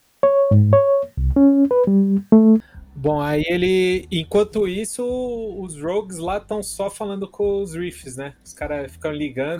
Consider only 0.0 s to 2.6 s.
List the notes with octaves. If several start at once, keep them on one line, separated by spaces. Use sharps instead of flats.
C#5
G#2
C#5
C2
C#4
B4
G3
A3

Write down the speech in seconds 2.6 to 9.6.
Bom, aí ele. Enquanto isso, os rogues lá estão só falando com os riffs, né? Os caras ficam ligando.